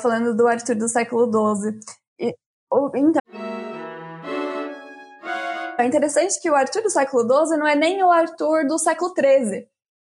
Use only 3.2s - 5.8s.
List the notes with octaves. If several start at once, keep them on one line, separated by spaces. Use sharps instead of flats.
G#3 A#3 F#4 G4 A#4 E5
E3
C#4 D4 F#4 A4 E5 C6
G#5
E4 F4 C#5 D#5 F5 F#5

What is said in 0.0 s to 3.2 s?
falando do Arthur do século XII. Então,